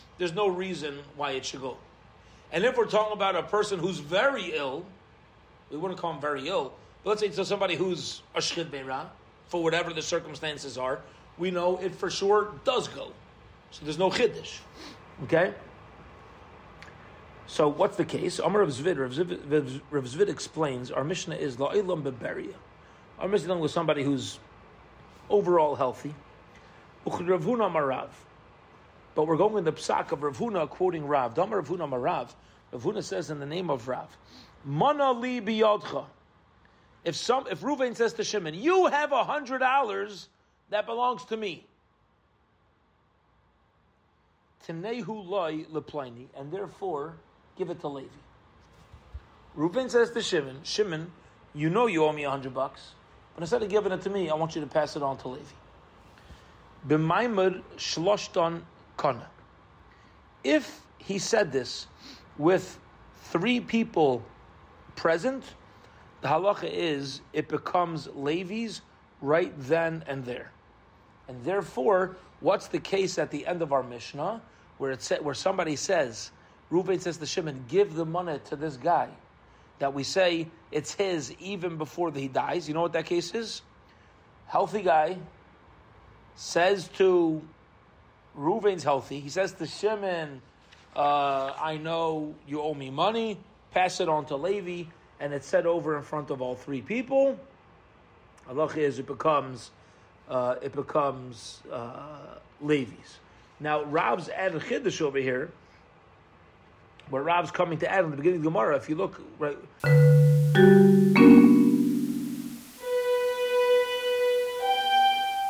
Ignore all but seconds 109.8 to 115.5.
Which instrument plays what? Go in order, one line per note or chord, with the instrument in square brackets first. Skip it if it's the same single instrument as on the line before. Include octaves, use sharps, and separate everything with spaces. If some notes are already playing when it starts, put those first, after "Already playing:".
[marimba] D3 B4
G3 F#4 G4 A6
A#3 B3 C#4 D4 F#4 A#4
[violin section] B4
G5